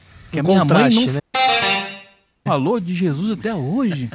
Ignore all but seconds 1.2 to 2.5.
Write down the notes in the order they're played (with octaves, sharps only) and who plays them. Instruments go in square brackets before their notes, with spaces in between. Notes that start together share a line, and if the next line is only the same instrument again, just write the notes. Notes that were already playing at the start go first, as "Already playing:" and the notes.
[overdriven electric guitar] C4
A#3
G3